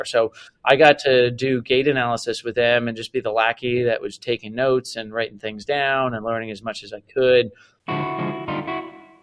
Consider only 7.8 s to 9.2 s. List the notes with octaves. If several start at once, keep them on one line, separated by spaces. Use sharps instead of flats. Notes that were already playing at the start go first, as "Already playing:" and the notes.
D3 F3 G#3 E4 F#4
D3 F3 G#3
D3 G3 D#4 F4
E4 F#4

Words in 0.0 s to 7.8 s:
So I got to do gait analysis with them and just be the lackey that was taking notes and writing things down and learning as much as I could.